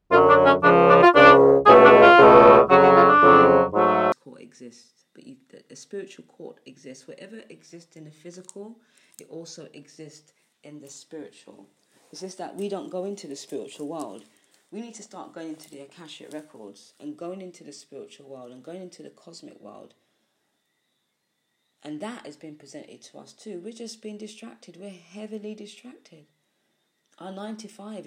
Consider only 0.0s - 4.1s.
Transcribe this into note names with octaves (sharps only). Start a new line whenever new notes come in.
F#2 D3 F#3 F4
D4
C#4
C#2 C#3 F3 D4
D4
F4
C#2 C#3 F3 D4
C#2 B2 A3 G#4
D4
F4
C#2 B2 A3
F2 C#3 F#3 F#4
F#4
F4
D4
F2 C#3 F#3
G#2 F#3 A3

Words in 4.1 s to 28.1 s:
court exists. But you, the, the spiritual court exists. Whatever exists in the physical, it also exists in the spiritual. It's just that we don't go into the spiritual world. We need to start going into the Akashic records and going into the spiritual world and going into the cosmic world and that has been presented to us too. We're just being distracted. We're heavily distracted. Our 95